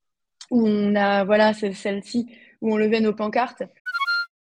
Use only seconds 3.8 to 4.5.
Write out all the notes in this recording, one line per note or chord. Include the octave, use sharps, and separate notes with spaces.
F#6
F6
C#6
F6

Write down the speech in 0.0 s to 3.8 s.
où on a, voilà, celle-ci, où on levait nos pancartes,